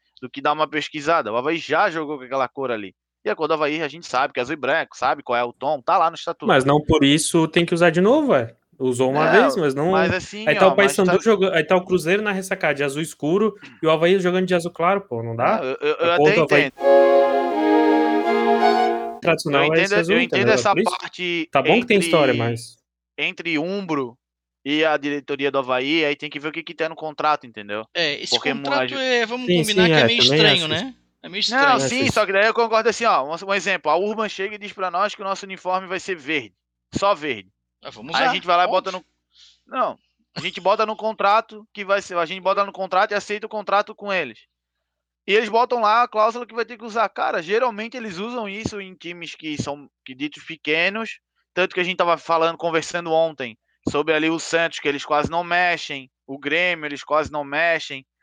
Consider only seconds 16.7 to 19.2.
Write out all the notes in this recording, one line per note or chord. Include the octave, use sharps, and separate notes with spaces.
C4 F4 G#4 C#5
A#3 D#4 G#4
C#5
A#3 F4 G#4 F5
F#5